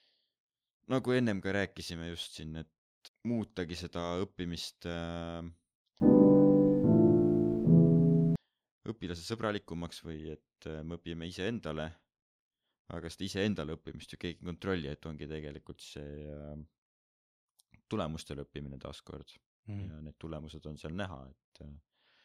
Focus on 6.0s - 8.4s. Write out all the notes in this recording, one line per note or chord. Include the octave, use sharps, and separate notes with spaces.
D3 G3 B3 D#4 F#4
A2 E3 A3 D4 F4
E2 C#3 E3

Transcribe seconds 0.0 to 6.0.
nagu ennem ka rääkisime just siin, et muutagi seda õppimist äh,